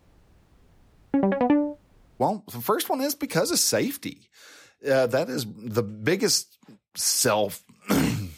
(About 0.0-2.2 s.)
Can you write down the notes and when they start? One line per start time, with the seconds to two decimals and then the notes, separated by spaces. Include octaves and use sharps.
1.14 C#4
1.23 G3
1.32 C#4
1.41 B3
1.50 D4